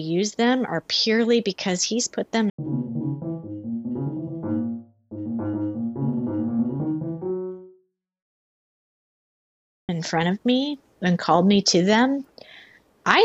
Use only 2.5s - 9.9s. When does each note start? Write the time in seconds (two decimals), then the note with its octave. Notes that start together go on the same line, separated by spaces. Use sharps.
2.58 D#3
2.66 C#3
2.72 B2
2.86 A#2
2.95 D#3
3.00 C#3
3.22 E3
3.43 G#2
3.64 A#2
3.85 B2
3.95 C#3
4.06 D#3
4.16 E3
4.27 E3
4.43 G#2
4.47 A#2
5.11 G#2
5.25 A#2
5.39 G#2
5.53 G#2
5.74 A#2
5.96 C#3
6.01 A#2
6.06 B2
6.17 B2
6.27 G#2
6.37 A#2
6.48 A#2
6.59 B2
6.69 C#3
6.80 D#3
7.01 E3
7.21 F#3